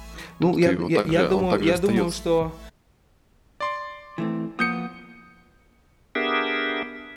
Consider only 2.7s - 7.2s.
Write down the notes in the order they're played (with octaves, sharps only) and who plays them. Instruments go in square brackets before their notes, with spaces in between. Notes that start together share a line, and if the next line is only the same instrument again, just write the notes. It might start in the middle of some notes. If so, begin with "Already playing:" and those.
[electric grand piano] D5 C6 D6
[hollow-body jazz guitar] E3 A3 C4
[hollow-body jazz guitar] F3 A#3 B3 [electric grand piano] D#6 G6 C#7
[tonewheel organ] B3 D4 G4 G#4 A#4 E5